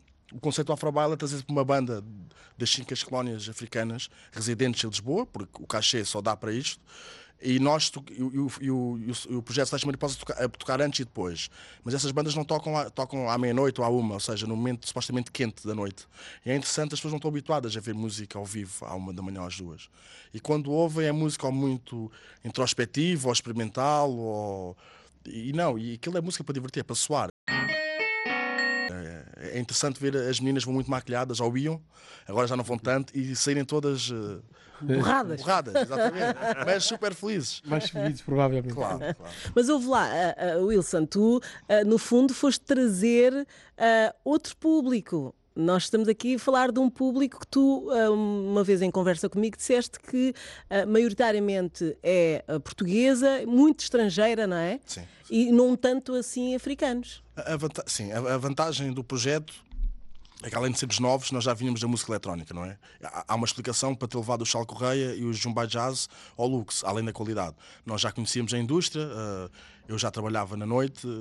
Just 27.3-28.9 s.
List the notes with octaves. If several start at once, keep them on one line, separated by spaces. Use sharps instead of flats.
D#2 C3 G#3 A#6
D#4 D#5
A4
B3 C#4
A#6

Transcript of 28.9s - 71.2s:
É, é, interessante ver as meninas vão muito maquilhadas, ou iam, agora já não vão tanto, e saírem todas. Uh, borradas. Borradas, exatamente. Mas super felizes. Mais felizes, provavelmente. Claro, claro. Mas ouve lá, uh, uh, Wilson, tu, no fundo, foste trazer outro público nós estamos aqui a falar de um público que tu, ah, uma vez em conversa comigo, disseste que uh, maioritariamente é ah, portuguesa, muito estrangeira, não é? Sim. E não tanto assim africanos. A, a sim, a, a vantagem do projeto é que além de sermos novos, nós já vínhamos da música eletrónica, não é? Há uma explicação para ter levado o Charles Correia e os Jumba Jazz ao Lux, além da qualidade. Nós já conhecíamos a indústria, eu já trabalhava na noite,